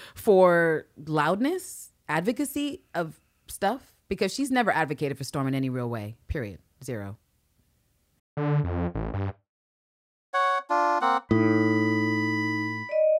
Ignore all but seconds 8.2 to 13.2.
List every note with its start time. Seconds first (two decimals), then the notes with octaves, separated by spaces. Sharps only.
8.37 D3
8.64 F2
8.95 A1
9.14 G2
10.34 C#5 F#5
10.70 D4 F4
11.01 A#3 C4 F#5
11.31 A2 D#4 B5
12.89 D5 D#5